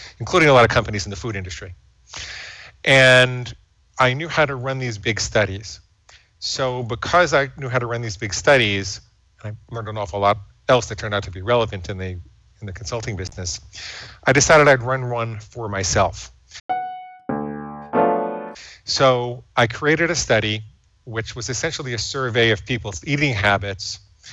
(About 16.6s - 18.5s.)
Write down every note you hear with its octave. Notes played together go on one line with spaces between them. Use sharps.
F#5
D2
F3 F#3 A3 B3 D4 F4